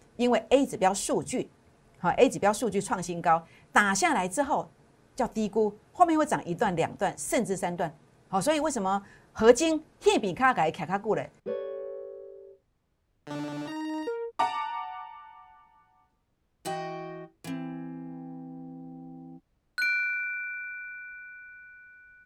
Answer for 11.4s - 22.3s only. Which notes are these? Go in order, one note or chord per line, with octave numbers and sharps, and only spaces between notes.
G4 A4 B4 C#5 D5
D3 D4
D#4 A#5
A#4
F#5 A5 A#5 D6
E3 F#4 D#5 G5
E3 C4
F#6 D7